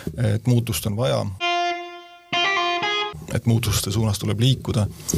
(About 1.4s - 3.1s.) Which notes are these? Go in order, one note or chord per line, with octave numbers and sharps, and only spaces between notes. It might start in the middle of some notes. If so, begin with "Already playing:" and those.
Already playing: F4
F4
G4
F4
G#4